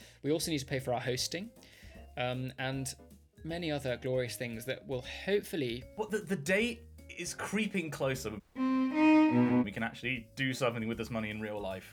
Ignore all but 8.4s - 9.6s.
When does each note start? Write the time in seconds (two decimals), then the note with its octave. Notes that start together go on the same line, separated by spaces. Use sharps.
8.57 C4
8.94 D#4
9.33 B2